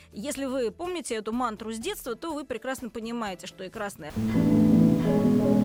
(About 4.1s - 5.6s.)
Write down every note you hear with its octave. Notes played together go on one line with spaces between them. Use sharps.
A2
E3 B3 D4
A2
E3 B3 D4
B2
G#3 C#4
B2
G#3 C#4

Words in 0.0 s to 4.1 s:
Если вы помните эту мантру с детства, то вы прекрасно понимаете, что и красный, и